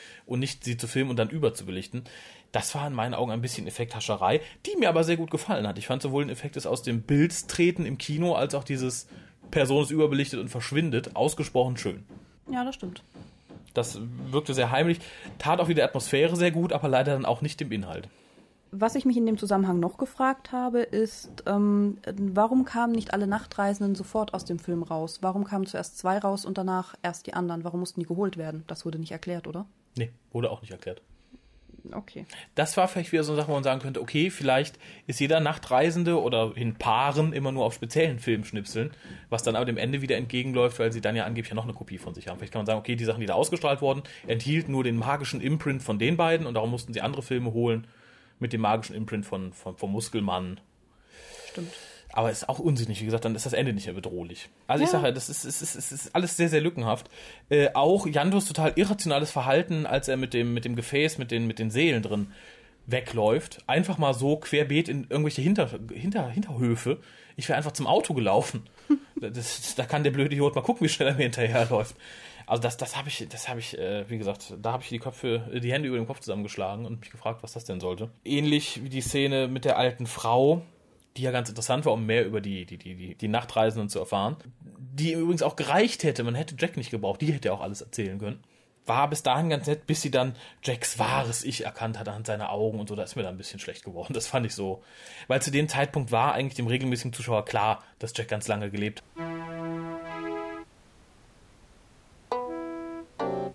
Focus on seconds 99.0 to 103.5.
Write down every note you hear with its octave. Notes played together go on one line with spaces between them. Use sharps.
E3 E4
E4 G#4
B3
E4
C3 F#3 A#3 C4 D4 G4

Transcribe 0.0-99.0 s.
und nicht sie zu filmen und dann überzubelichten. Das war in meinen Augen ein bisschen Effekthascherei, die mir aber sehr gut gefallen hat. Ich fand sowohl den Effekt des aus dem Bild treten im Kino, als auch dieses Person ist überbelichtet und verschwindet, ausgesprochen schön. Ja, das stimmt. Das wirkte sehr heimlich, tat auch wieder Atmosphäre sehr gut, aber leider dann auch nicht dem Inhalt. Was ich mich in dem Zusammenhang noch gefragt habe, ist, ähm, warum kamen nicht alle Nachtreisenden sofort aus dem Film raus? Warum kamen zuerst zwei raus und danach erst die anderen? Warum mussten die geholt werden? Das wurde nicht erklärt, oder? Nee, wurde auch nicht erklärt. Okay. Das war vielleicht wieder so eine Sache, wo man sagen könnte, okay, vielleicht ist jeder Nachtreisende oder in Paaren immer nur auf speziellen Filmschnipseln, was dann aber dem Ende wieder entgegenläuft, weil sie dann ja angeblich ja noch eine Kopie von sich haben. Vielleicht kann man sagen, okay, die Sachen, die da ausgestrahlt wurden, enthielten nur den magischen Imprint von den beiden und darum mussten sie andere Filme holen mit dem magischen Imprint von, von vom Muskelmann. Stimmt. Aber ist auch unsinnig, wie gesagt, dann ist das Ende nicht mehr bedrohlich. Also ich Ja. sage, das ist, ist, ist, ist, alles sehr, sehr lückenhaft. Äh, auch Jantos total irrationales Verhalten, als er mit dem, mit dem Gefäß, mit den, mit den Seelen drin wegläuft. Einfach mal so querbeet in irgendwelche Hinter, Hinter, Hinterhöfe. Ich wäre einfach zum Auto gelaufen. Das, da kann der blöde Idiot mal gucken, wie schnell er mir hinterherläuft. Also das, das habe ich, das habe ich, äh, wie gesagt, da habe ich die Köpfe, die Hände über dem Kopf zusammengeschlagen und mich gefragt, was das denn sollte. Ähnlich wie die Szene mit der alten Frau, die ja ganz interessant war, um mehr über die, die, die, die, die Nachtreisenden zu erfahren. Die übrigens auch gereicht hätte, man hätte Jack nicht gebraucht, die hätte auch alles erzählen können. War bis dahin ganz nett, bis sie dann Jacks wahres Ich erkannt hat anhand seiner Augen und so, da ist mir dann ein bisschen schlecht geworden. Das fand ich so. Weil zu dem Zeitpunkt war eigentlich dem regelmäßigen Zuschauer klar, dass Jack ganz lange gelebt